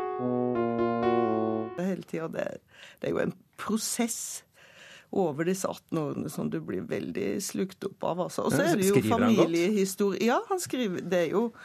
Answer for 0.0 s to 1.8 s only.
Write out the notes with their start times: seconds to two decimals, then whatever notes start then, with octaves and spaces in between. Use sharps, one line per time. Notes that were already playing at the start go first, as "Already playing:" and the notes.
Already playing: F#4 G#4
0.19 B2
0.55 A#2 F4
0.78 F4
1.03 F#4
1.26 A2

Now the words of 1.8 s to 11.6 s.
det hele tida. Det, det, er jo en prosess over disse 18 årene som du blir veldig slukt opp av. Altså. Og så er det jo familiehistorie. Ja, han skriver, det er jo